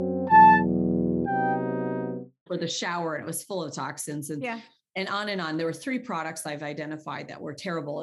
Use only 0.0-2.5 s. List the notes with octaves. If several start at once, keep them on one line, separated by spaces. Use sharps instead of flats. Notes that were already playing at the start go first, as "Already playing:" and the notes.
Already playing: F#2 F#3 C4
E2 B2 F#3 A5
C3 F#3 B3 D#4 G5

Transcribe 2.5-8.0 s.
for the shower, and it was full of toxins. And yeah and on and on. There were three products I've identified that were terrible.